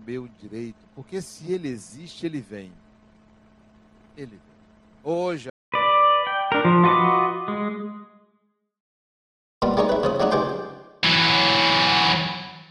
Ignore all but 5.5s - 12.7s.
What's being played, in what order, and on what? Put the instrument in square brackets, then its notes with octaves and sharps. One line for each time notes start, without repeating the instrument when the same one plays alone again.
[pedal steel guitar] B4 D5
G5
D4 A#4
F3
F4 F#4 B4 D#5 D6
G#3
[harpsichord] B2 G3 A#3 B3 F4
G3 G#3 A#3 D#4 C#5
B4 E5
C#3 F3 D#6
F#3 A3 D4 D#4 F#4
C#2 G#3 G4 G5 C6
[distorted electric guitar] E3 F#3